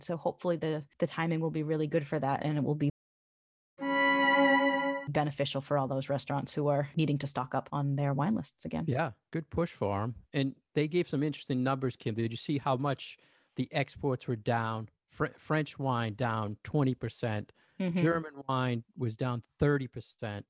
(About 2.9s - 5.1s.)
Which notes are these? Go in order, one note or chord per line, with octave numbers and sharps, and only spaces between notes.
C#4 B5